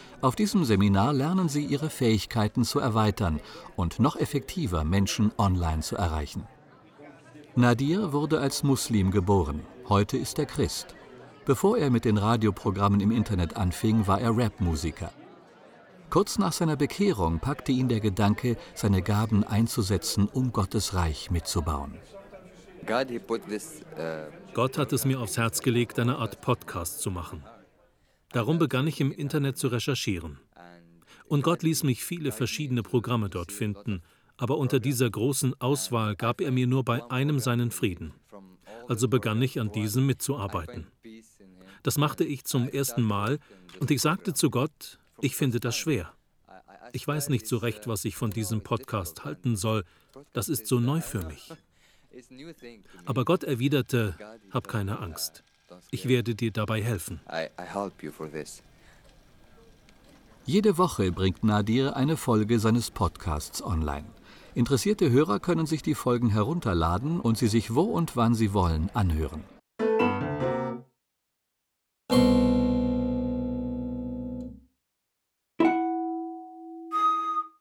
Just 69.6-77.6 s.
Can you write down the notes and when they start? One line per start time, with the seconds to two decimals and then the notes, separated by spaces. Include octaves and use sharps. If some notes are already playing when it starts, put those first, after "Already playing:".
69.79 A3 A4 B4
69.99 G2 B3 B5 E7
70.21 D2
70.40 C3 A#3 F#4
72.10 C2 B2 C6 C#6
75.60 E4 F#5
76.93 D#6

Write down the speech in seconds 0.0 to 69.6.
Auf diesem Seminar lernen sie ihre Fähigkeiten zu erweitern und noch effektiver Menschen online zu erreichen. Nadir wurde als Muslim geboren. Heute ist er Christ. Bevor er mit den Radioprogrammen im Internet anfing, war er Rapmusiker. Kurz nach seiner Bekehrung packte ihn der Gedanke, seine Gaben einzusetzen, um Gottes Reich mitzubauen. Uh, Gott hat es mir aufs Herz gelegt, eine Art Podcast zu machen. Darum begann ich im Internet zu recherchieren. Und Gott ließ mich viele verschiedene Programme dort finden, aber unter dieser großen Auswahl gab er mir nur bei einem seinen Frieden. Also begann ich an diesem mitzuarbeiten. Das machte ich zum ersten Mal und ich sagte zu Gott, ich finde das schwer. Ich weiß nicht so recht, was ich von diesem Podcast halten soll. Das ist so neu für mich. Aber Gott erwiderte, hab keine Angst. Ich werde dir dabei helfen. Jede Woche bringt Nadir eine Folge seines Podcasts online. Interessierte Hörer können sich die Folgen herunterladen und sie sich wo und wann sie wollen anhören.